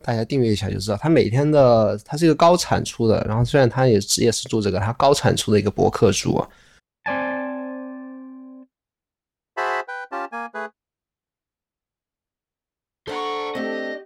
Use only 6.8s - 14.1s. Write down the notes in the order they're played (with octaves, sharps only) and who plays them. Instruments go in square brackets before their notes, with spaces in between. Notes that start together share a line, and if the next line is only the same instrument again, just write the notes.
[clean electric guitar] C4 C5 D5 G#5 A5
[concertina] F#4 G#4 C5 E5 A5 B5
B4 G5
C#4 F4 G4 A5
A#3 G#5
A3 G#4 B4
[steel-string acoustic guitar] D4 A4 [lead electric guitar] C5 A#5 [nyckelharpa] F#5 C#6
[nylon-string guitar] A3 C4 [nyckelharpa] G4 [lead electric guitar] D#5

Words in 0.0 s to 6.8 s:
大家订阅一下就知道。他每天的，他是一个高产出的，然后虽然他也职业是做这个，他高产出的一个博客主